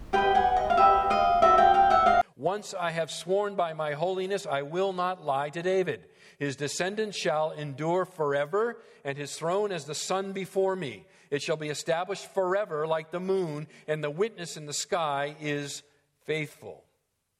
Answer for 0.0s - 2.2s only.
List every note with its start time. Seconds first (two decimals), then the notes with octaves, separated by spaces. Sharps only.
0.13 G4 B4 D#5 F5 G5
0.35 F#5 G#5
0.57 D#5
0.70 F5
0.77 G4 B4 D#5 E5
1.10 D#5 F5
1.42 F#4 A4 C5 D#5 E5
1.58 F5 G5
1.74 F5 G5
1.90 E5 F#5
2.06 D#5 F5